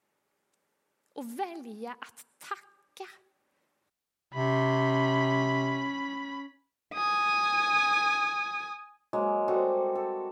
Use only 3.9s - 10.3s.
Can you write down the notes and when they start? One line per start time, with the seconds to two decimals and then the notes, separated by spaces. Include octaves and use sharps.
4.34 C3 C#4 B5
6.94 G#5 D#6
9.13 F#3 G#3 A#3
9.48 G3 C4 F#4 A4
9.95 A4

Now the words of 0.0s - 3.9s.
Och välja att tacka